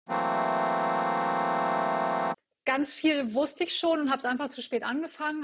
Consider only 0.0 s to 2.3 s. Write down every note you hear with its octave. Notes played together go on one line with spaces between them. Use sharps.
E3 F#3 A3 A#3 C4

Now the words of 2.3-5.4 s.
ganz viel wusste ich schon und habe es einfach zu spät angefangen.